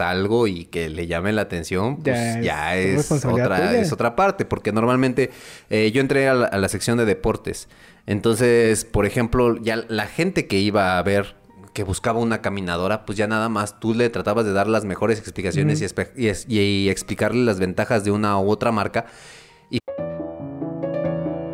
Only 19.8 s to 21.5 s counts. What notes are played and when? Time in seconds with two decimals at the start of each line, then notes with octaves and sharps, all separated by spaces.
19.88 C#5
19.98 E2 D5
20.19 E3
20.40 C#3
20.61 E3
20.83 E3 C#5
20.94 D5
21.04 E2 C#5
21.26 E3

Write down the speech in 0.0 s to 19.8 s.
algo y que le llame la atención, pues Ya ya es otra, tuya. es otra parte. Porque normalmente eh, yo entré a la, a la sección de deportes. Entonces, por ejemplo, ya la gente que iba a ver que buscaba una caminadora, pues ya nada más tú le tratabas de dar las mejores explicaciones y explicarle las ventajas de una u otra marca. Y,